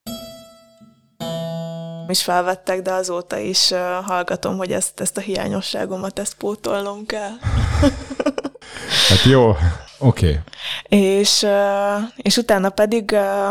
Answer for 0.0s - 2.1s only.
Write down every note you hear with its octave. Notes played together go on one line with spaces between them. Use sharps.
E5
E3